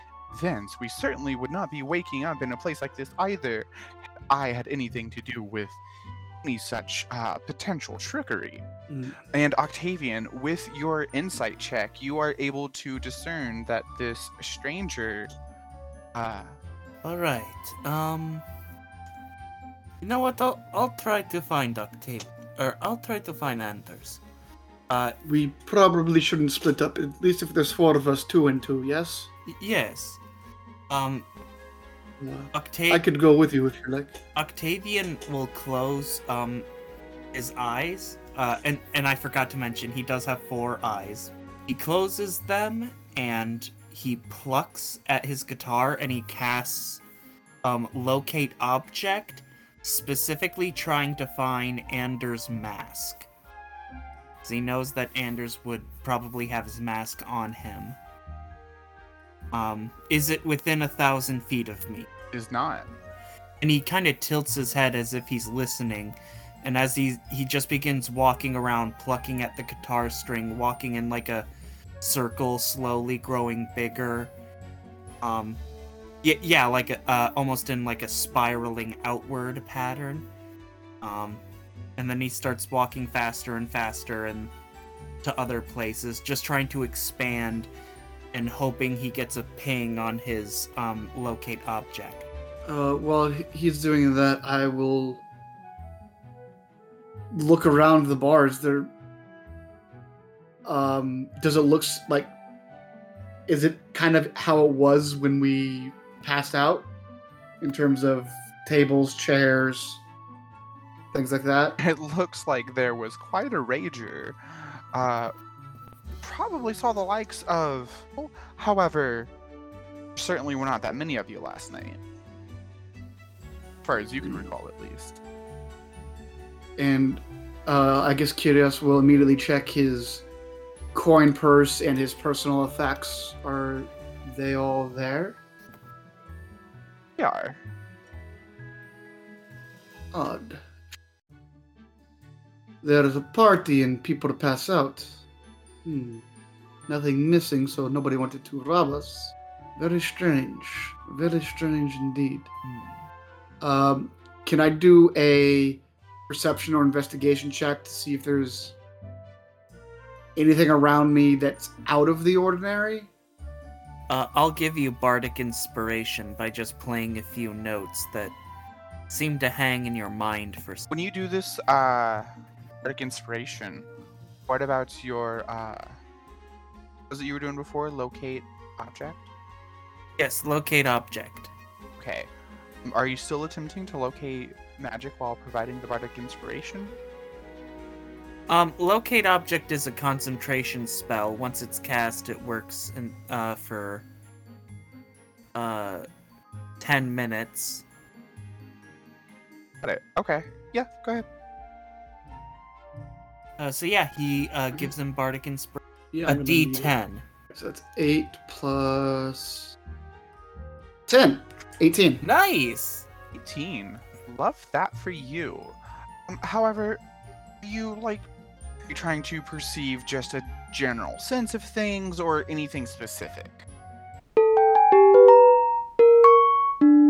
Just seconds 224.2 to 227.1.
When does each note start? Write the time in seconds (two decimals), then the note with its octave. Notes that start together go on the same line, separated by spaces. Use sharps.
224.37 A4
224.57 G5
224.75 G#5
224.92 G4
225.14 B4
225.28 A#5
225.99 A#4
226.24 C#6
226.81 D4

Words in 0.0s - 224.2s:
events. We certainly would not be waking up in a place like this either I had anything to do with any such uh, potential trickery. Mm. And Octavian, with your insight check, you are able to discern that this stranger uh, All right. Um. You know what? I'll I'll try to find Octave, or I'll try to find Anders. Uh, We probably shouldn't split up. At least if there's four of us, two and two. Yes. y- yes. Um, Yeah. Octav- I could go with you if you like. Octavian will close um his eyes. Uh, and and I forgot to mention he does have four eyes. He closes them and he plucks at his guitar and he casts um locate object, specifically trying to find Anders' mask. 'Cause he knows that Anders would probably have his mask on him. Um, is it within a thousand feet of me? is not. and he kind of tilts his head as if he's listening and as he he just begins walking around plucking at the guitar string walking in like a circle slowly growing bigger um yeah, yeah like a, uh, almost in like a spiraling outward pattern um and then he starts walking faster and faster and to other places just trying to expand and hoping he gets a ping on his um, locate object Uh, while he's doing that, I will look around the bars. There, um, does it look like? Is it kind of how it was when we passed out, in terms of tables, chairs, things like that? It looks like there was quite a rager. Uh, probably saw the likes of. However, certainly were not that many of you last night. As far as you can recall, at least. And uh, I guess Kyrios will immediately check his coin purse and his personal effects. Are they all there? They are. Odd. There's a party and people to pass out. Hmm. Nothing missing, so nobody wanted to rob us. Very strange. Very strange indeed. Um, can I do a perception or investigation check to see if there's anything around me that's out of the ordinary? Uh, I'll give you bardic inspiration by just playing a few notes that seem to hang in your mind for. When you do this, uh, bardic inspiration, what about your, uh, was it you were doing before? Locate object? Yes, locate object. Okay. Um, Are you still attempting to locate magic while providing the bardic inspiration? Um, locate object is a concentration spell. Once it's cast, it works in, uh, for uh, ten minutes. Got it. Okay. Yeah, go ahead. Uh, so yeah, he uh, gives him bardic inspiration. Yeah, A I'm gonna need it. D10. So that's 8 plus 10. 18. Nice. 18. Love that for you. Um, however, you like are you trying to perceive just a general sense of things or anything specific?